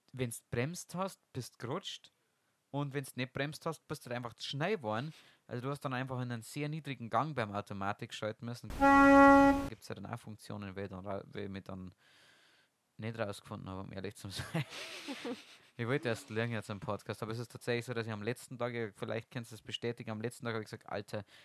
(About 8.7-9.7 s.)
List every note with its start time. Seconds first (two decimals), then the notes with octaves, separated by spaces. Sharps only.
8.81 C#4